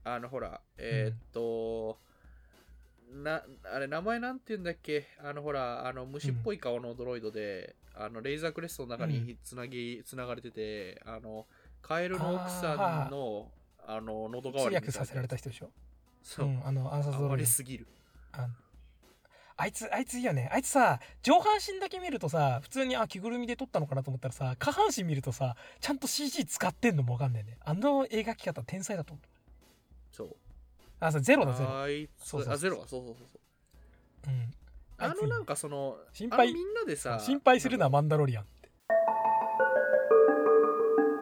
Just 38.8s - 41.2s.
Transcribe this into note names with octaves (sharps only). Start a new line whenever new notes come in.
E5
A5
A5
A5
C5
D5
D5
A4
D4
A4
A4
A4
D4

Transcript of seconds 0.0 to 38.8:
あの、ほら、えーっと、な、あれ、名前なんて言うんだっけ？あの、ほら、あの、虫っぽい顔のドロイドで、あの、レーザークレストの中につなぎ、つながれてて、あの、カエルの奥さんの、あの、喉代わ通りに訳させられた人でしょ。そう。う。んあの暗殺暴れすぎる。ああいつあいついいよね。あいつさ上半身だけ見るとさ普通にあ着ぐるみで撮ったのかなと思ったらさ下半身見るとさちゃんと CG 使ってんのもわかんないね。あの描き方天才だと思う。そう。あそうゼロだゼロ。あい。つ、そうそうそう。あ、ゼロか、そうそうそうそう。うんあの、なんかその、心配。みんなでさ、心配するなマンダロリアンって。